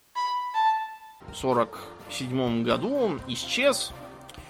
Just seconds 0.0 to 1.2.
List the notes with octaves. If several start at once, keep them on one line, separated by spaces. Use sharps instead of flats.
B5
A5